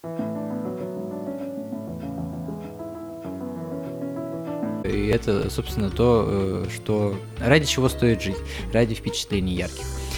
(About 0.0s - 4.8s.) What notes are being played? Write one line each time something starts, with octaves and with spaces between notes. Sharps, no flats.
E3
A2
D4
B3
F#3
F#3
G#2
D4
C#4
C#4
A2
A2
E2
C#3
E2
E2
G#3
G#2
E4
E4
E4
F#2
B3
E3
C#4
B2
C#4
E4
E3
D4
A2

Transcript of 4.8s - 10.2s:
и это, собственно, то, э, что ради чего стоит жить, ради впечатлений ярких.